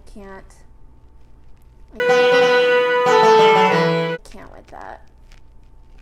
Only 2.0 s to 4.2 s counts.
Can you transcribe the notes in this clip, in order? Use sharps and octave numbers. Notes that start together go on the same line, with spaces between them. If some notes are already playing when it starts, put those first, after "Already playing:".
Already playing: B4
B3
C4
B3
B3 A4
A3
G3
F#3
E3 B4